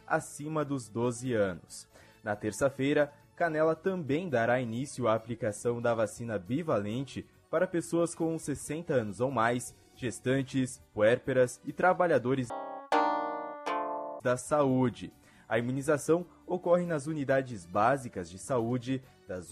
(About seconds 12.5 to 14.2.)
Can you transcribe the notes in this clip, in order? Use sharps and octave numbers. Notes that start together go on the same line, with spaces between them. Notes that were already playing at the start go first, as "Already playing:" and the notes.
Already playing: C3 D#3 G3 C#4
D#3 F#3 A#3 D4
D3 F3 A3